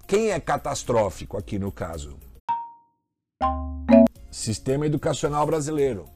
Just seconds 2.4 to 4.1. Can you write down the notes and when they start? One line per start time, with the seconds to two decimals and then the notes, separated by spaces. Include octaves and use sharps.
2.49 A#5
3.41 D2 G5 C6
3.89 A#3 C4 C#5 E5